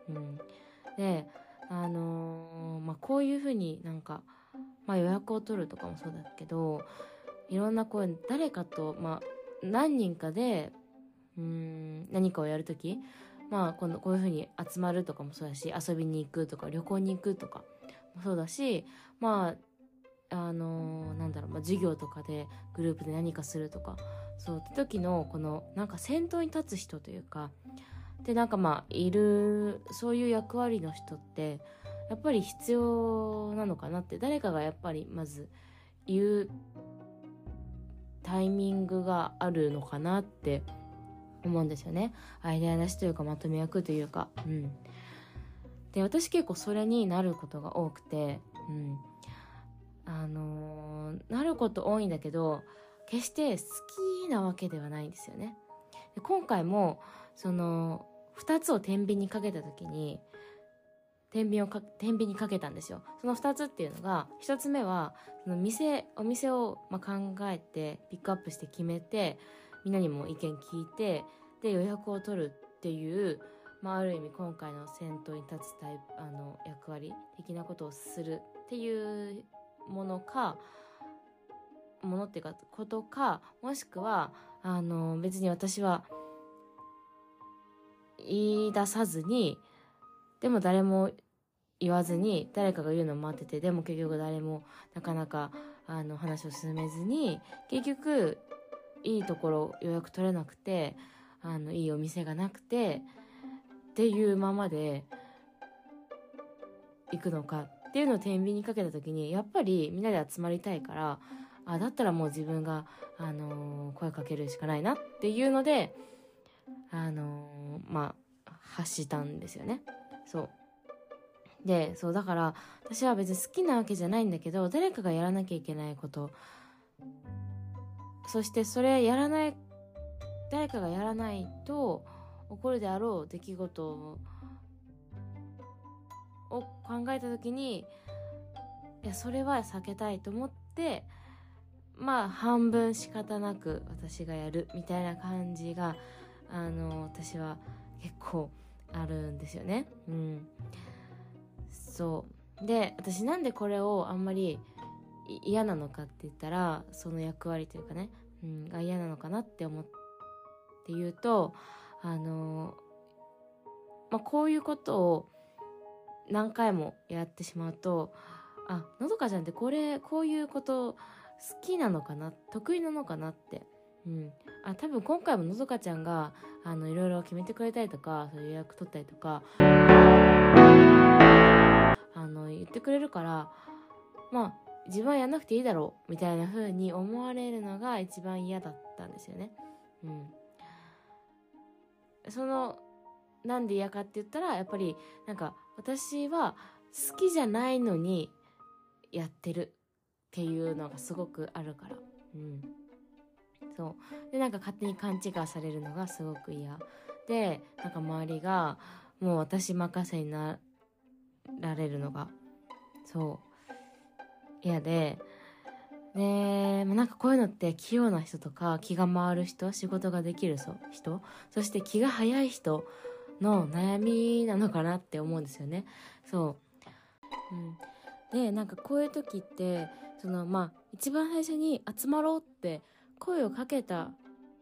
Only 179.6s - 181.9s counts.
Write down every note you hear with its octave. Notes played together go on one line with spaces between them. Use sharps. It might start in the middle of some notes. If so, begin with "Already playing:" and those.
Already playing: D2 D3 F#3 D4
D2 D3 F#3
A2 E3 B3 F#4
A1 A2 A3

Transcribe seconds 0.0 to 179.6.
うん。で、あのーまあ、こういうふうになんか、まあ、予約を取るとかもそうだけど、いろんなこう、誰かと、まあ、何人かで、うん、何かをやるとき、まあ、この、こういうふうに集まるとかもそうだし、遊びに行くとか、旅行に行くとかもそうだし、まあ、あのーなんだろう、まあ、授業とかでグループで何かするとか、そうって時の、この、なんか先頭に立つ人というか、で、なんかまあ、いる、そういう役割の人って、やっぱり必要なのかなって、誰かがやっぱりまず言うタイミングがあるのかなって思うんですよね。アイデア出しというかまとめ役というか、うん。で、私結構それになることが多くて、うん。あのーなること多いんだけど、決して好きなわけではないんですよね。で今回も、その、二つを天秤にかけたときに、天秤をか、天秤にかけたんですよ。その二つっていうのが、一つ目は、その店、お店を、まあ、考えて、ピックアップして決めて、みんなにも意見聞いて、で、予約を取るっていう、まあ、ある意味今回の先頭に立つタイプ、あの、役割的なことをするっていうものか、ものっていうか、ことか、もしくは、あの、別に私は、言い出さずに、でも誰も言わずに、誰かが言うのを待ってて、でも結局誰もなかなか、あの、話を進めずに、結局、いいところ予約取れなくて、あの、いいお店がなくて、っていうままで、行くのかっていうのを天秤にかけた時に、やっぱりみんなで集まりたいから、あ、だったらもう自分が、あのー声かけるしかないなっていうので、あのーまあ、発したんですよね。そう。で、そう、だから、私は別に好きなわけじゃないんだけど、誰かがやらなきゃいけないこと、そしてそれやらない、誰かがやらないと、起こるであろう出来事をを考えたときに、いや、それは避けたいと思って、まあ、半分仕方なく私がやるみたいな感じが、あの、私は結構あるんですよね。うん。そう。で、私なんでこれをあんまり嫌なのかって言ったら、その役割というかね、うん、が嫌なのかなって思って言うと、あの、まあ、こういうことを何回もやってしまうと、あ、のどかちゃんってこれ、こういうこと好きなのかな？得意なのかなって。うん。あ、多分今回ものどかちゃんが、あの、いろいろ決めてくれたりとか、そういう予約取ったりとか、